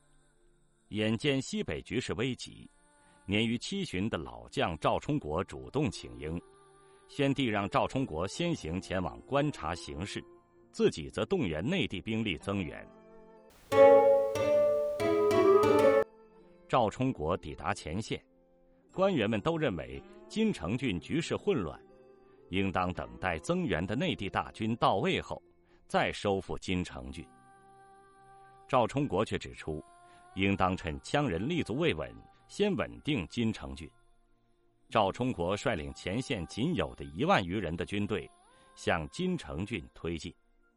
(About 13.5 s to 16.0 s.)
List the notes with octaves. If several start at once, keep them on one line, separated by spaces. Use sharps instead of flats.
C#4 A4
A#4
A4
D4
E4 G#4
E4 F#4
G4
G#4
D4 A4
C#4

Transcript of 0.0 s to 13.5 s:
眼见西北局势危急，年逾七旬的老将赵充国主动请缨，先帝让赵充国先行前往观察形势，自己则动员内地兵力增援。